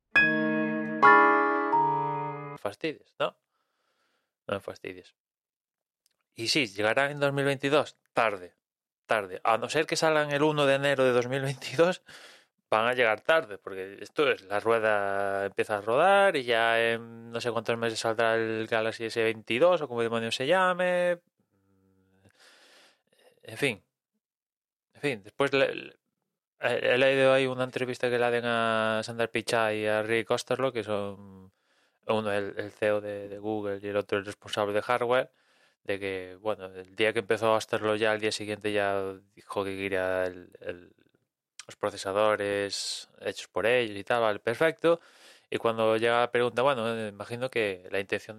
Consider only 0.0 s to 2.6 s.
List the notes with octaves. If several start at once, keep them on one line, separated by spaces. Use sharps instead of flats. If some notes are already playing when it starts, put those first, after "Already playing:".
D#3 A3 G#6 D#7
D4 E4 G#4 B5 C#6 F6 A6
D3 A#5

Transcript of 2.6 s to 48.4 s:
fastidies no no me fastidies y sí, llegarán en 2022, tarde, tarde. A no ser que salgan el 1 de enero de 2022, van a llegar tarde, porque esto es, la rueda empieza a rodar y ya en no sé cuántos meses saldrá el Galaxy S22 o como demonios se llame. En fin. En fin, después le, he leído ahí una entrevista que le den a Sandar Pichai y a Rick Osterlo, que son uno el, CEO de Google y el otro el responsable de hardware de que, bueno, el día que empezó a hacerlo ya, al día siguiente ya dijo que quería los procesadores hechos por ellos y tal, vale, perfecto. Y cuando llega la pregunta, bueno, me imagino que la intención